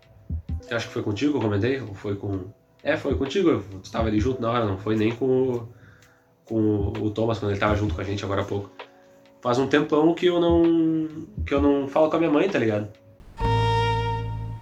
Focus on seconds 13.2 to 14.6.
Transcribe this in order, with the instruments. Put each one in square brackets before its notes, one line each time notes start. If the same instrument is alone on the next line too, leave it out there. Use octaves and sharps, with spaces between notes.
[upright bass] A1 C4 [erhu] A#4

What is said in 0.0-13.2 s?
eu acho que foi contigo que eu comentei? Ou foi com. É, foi contigo. Tu tava ali junto na hora, não foi nem com o, com o Thomas quando ele tava junto com a gente agora há pouco. Faz um tempão que eu não. que eu não falo com a minha mãe, tá ligado?